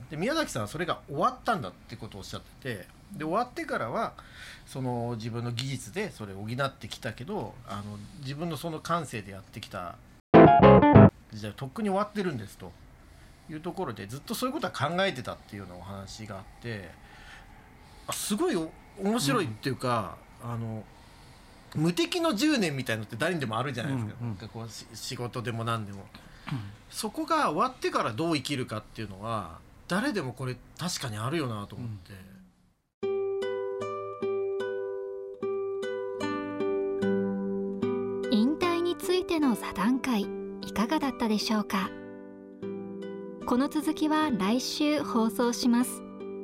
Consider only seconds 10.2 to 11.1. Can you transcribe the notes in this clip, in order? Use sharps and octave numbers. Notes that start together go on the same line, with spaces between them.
E3 A3 C4 E4 F4 G4
F5 G#5
C2 G#4 C5 C#5
D4
G#1 G#2 C3 G#3 E5